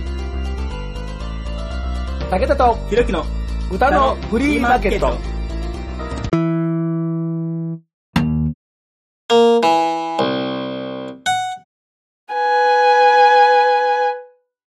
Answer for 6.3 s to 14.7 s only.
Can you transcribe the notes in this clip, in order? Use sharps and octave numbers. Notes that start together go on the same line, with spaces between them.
E3
D#2
A#3
E3
C2
F#5
B4 G#5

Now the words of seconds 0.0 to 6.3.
武田とひろきの歌のフリーマーケット。